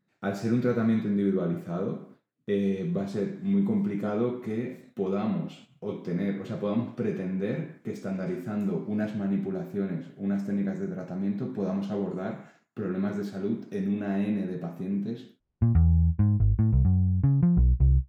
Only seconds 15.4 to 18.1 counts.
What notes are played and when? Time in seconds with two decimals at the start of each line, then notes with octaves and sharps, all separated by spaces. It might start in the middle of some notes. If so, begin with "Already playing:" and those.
15.62 A#2
15.75 E2
16.19 G#2
16.40 G#1
16.59 A2
16.73 C2
16.85 F#2
17.24 C#3
17.43 F3
17.57 B1
17.80 C2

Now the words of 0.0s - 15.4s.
Al ser un tratamiento individualizado, eh, va a ser muy complicado que podamos obtener, o sea, podamos pretender que estandarizando unas manipulaciones, unas técnicas de tratamiento, podamos abordar problemas de salud en una N de pacientes